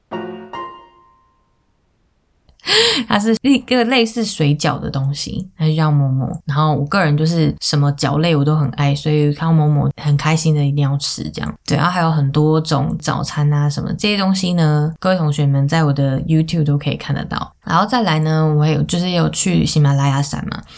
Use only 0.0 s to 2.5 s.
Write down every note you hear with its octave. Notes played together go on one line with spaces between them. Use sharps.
A2 F3 F#4 A#5
A#5 C6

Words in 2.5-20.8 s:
它是一个类似水饺的东西，它就叫馍馍。然后我个人就是什么饺类我都很爱，所以看到馍馍很开心的一定要吃这样。对，然后还有很多种早餐啊什么这些东西呢，各位同学们在我的 YouTube 都可以看得到。然后再来呢，我有就是有去喜马拉雅山嘛。